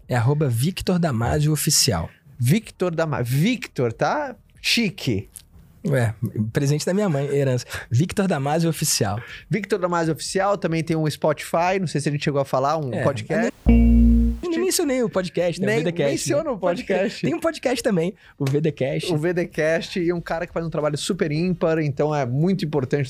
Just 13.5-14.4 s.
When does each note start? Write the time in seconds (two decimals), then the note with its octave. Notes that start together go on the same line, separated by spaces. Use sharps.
13.66 A#1 A#3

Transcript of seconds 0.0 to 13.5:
É arroba Victor Damasio Oficial. Victor Damasio. Victor, tá? Chique. Ué, presente da minha mãe, herança. Victor Damasio Oficial. Victor Damasio Oficial, também tem um Spotify, não sei se a gente chegou a falar, um É, podcast.